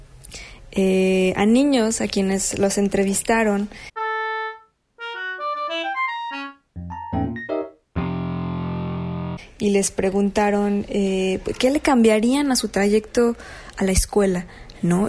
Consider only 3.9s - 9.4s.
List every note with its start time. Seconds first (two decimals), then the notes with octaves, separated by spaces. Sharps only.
3.96 A4
5.00 A#4
5.16 F#4
5.39 D5
5.55 D5
5.69 E4
5.84 G5
5.95 C6
6.08 A#5
6.32 C#4
6.76 F2
6.90 A5 A#5
7.13 E2 G#2 A3 C#4 A4 G5
7.24 A#2
7.36 A#6
7.49 D#4 G4 A#4 C#5 D#5 E5
7.96 F2 C3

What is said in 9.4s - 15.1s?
y les preguntaron eh, qué le cambiarían a su trayecto a la escuela, ¿no?